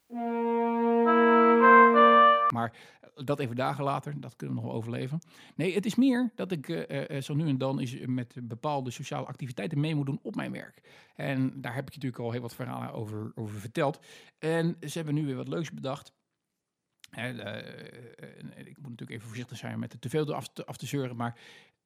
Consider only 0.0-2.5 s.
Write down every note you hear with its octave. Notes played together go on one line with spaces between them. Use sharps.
A#3
E4
C5
D5